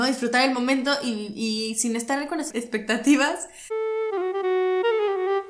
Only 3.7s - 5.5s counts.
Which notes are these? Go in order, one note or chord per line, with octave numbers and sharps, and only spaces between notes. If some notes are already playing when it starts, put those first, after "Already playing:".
Already playing: A4
G4
F4
F#4
G4
F#4
A#4
A4
G#4
G4
F#4
G4